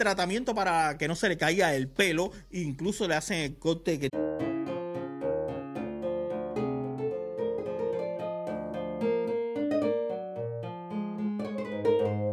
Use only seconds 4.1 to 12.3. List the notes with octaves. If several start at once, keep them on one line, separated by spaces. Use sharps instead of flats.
D#2 D#4
C#3 E4
F3 F4
C#3
D#2
C#3
D2 F4
F3
D2
C3 G#4
D2
A4
F3
D2 A#4
G#4
F3
A#4
F3
D5
F3 D#5
D2
F3
A#3
A#3
D4
D#5
A#3 D5
F#3
A#2
F3
G#3
G#3
D5
G#3 C#5
C5
B4
G#2
A#4
G#2
C5